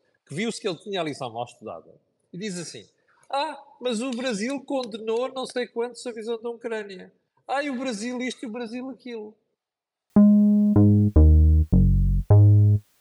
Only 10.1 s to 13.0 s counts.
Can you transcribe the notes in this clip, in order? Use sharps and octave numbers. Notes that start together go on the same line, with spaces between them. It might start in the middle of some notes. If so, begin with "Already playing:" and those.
G#3
G#2
D#2
F#1
G#2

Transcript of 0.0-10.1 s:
que viu-se que ele tinha a lição mal estudada, e diz assim, ah, mas o Brasil condenou não sei quantos a visão da Ucrânia. E o Brasil isto e o Brasil aquilo.